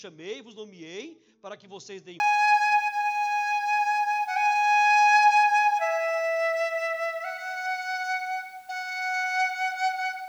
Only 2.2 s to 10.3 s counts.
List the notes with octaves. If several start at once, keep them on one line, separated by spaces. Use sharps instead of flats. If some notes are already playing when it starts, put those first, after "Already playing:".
Already playing: G#5
G#5
F#5
G#5
E5
F#5
F#5
F#5